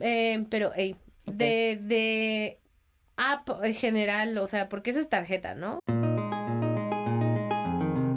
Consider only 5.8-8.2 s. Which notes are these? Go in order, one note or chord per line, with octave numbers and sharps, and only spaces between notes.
A#2
D#4
G#3
G#4
A#2
D#4
G#3
G#4
A#2
D#4
G#3
G#4
F2
D#3
C3